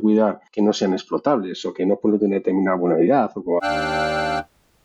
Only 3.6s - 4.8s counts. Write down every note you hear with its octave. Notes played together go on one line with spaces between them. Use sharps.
D#2 D4 F5 G5 E6 F#6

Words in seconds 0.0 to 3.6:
cuidar que no sean explotables o que no puedan tener determinada vulnerabilidad, o como